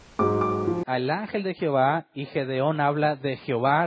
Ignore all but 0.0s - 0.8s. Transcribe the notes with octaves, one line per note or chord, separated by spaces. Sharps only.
G#2 F#3 D6
D6
F3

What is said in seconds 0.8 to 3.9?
al ángel de Jehová y Gedeón habla de Jehová